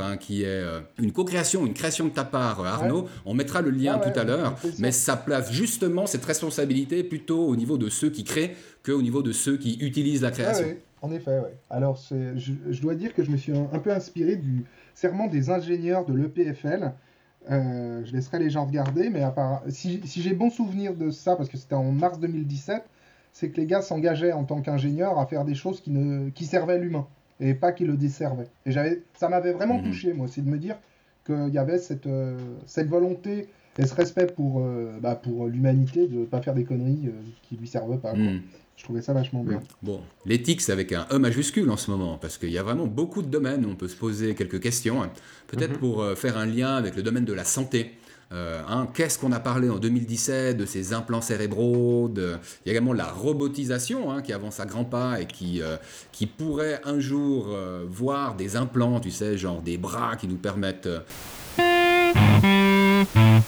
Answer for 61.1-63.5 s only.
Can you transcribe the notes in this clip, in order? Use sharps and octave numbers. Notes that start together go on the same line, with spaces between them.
F4
D2 G#2
G3
A2